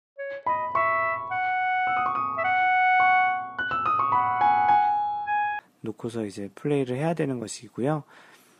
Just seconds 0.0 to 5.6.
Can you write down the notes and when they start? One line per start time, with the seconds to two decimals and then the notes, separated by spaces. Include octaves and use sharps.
0.18 C#5
0.46 D#5 B5
0.75 E5 C#6
1.31 F#5
1.87 E6
1.97 D#6
2.06 C#6
2.15 D#6
2.38 E5
2.44 F#5
3.00 C#6
3.59 F#6
3.71 E6
3.86 D#6
3.99 C#6
4.12 F#5 B5
4.41 G#5
4.68 G#5
5.26 G#5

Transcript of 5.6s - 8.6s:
놓고서 이제 플레이를 해야 되는 것이고요.